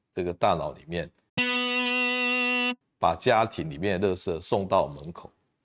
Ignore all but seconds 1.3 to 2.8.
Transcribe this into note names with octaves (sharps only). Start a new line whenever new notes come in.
B3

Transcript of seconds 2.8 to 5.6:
把家庭里面的垃圾送到门口。